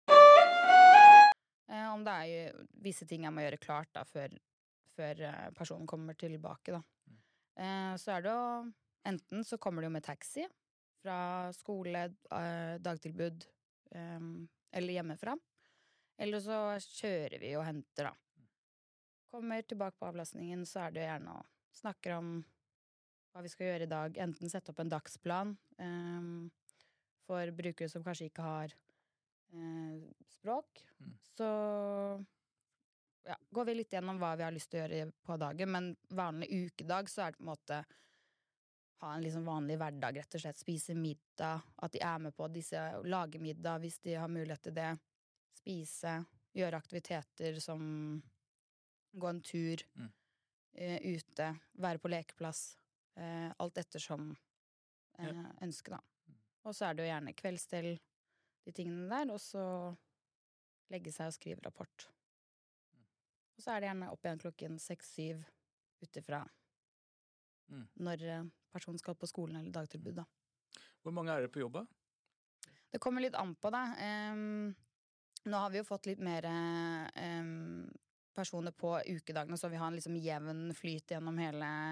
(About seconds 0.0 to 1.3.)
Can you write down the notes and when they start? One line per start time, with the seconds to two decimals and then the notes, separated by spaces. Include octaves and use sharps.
0.09 D5
0.37 F5
0.66 F#5
0.93 G#5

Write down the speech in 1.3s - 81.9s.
Uh, om det er jo visse ting jeg må gjøre klart da, før, før eh, personen kommer tilbake, da. Mm. Eh, så er det jo Enten så kommer det jo med taxi fra skole, eh, dagtilbud eh, eller hjemmefra. Eller så kjører vi og henter, da. Kommer tilbake på avlastningen, så er det jo gjerne å snakke om hva vi skal gjøre i dag. Enten sette opp en dagsplan um, for brukere som kanskje ikke har uh, språk. Mm. Så ja, går vi litt gjennom hva vi har lyst til å gjøre på dagen, men vanlig ukedag så er det på en måte ha en liksom vanlig hverdag, rett og slett. Spise middag, at de er med på disse, lage middag hvis de har mulighet til det. Spise, gjøre aktiviteter som gå en tur Mm. uh, ute, være på lekeplass. Uh, alt ettersom eh, Ja. ønsket, da. Mm. Og så er det jo gjerne kveldsstell, de tingene der, og så legge seg og skrive rapport. Mm. Og så er det gjerne opp igjen klokken seks-syv ut ifra Mm. når personen skal på skolen eller dagtilbud, da. Hvor mange er dere på jobb? Det kommer litt an på, da. Um, nå har vi jo fått litt mer um, personer på ukedagene, så vi har en liksom jevn flyt gjennom hele